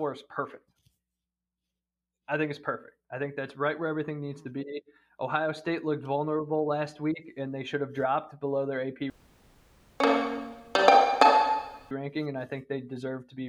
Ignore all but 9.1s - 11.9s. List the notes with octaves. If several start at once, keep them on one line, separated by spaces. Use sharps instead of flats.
A#3 C#4
G3
G5
G#5 A5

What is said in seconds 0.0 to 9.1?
four is perfect. I think it's perfect. I think that's right where everything needs to be. Ohio State looked vulnerable last week, and they should have dropped below their AP